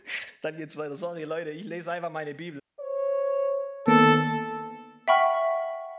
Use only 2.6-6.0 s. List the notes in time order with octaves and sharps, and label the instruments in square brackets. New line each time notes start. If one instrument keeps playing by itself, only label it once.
[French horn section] C5 C#5
[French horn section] D2 [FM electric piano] D#3 A#3 B3 [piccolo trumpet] A4
[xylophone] E5 F#5 G5 B5 C#6 F6